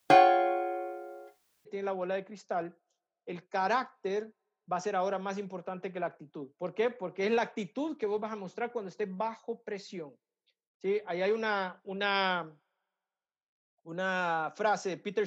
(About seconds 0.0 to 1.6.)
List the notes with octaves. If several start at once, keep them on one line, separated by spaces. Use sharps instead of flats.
F4 G#4 C#5 F#5 G5